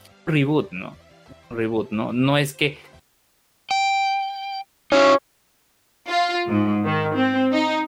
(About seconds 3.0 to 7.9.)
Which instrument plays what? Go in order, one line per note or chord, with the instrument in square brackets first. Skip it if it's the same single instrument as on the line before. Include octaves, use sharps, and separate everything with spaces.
[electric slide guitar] G5
[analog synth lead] C#4 [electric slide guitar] D#4 E4 F#4
[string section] F4
G#2
D#3
C4
D#4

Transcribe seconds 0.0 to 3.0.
reboot, ¿no? Reboot, ¿no? No es que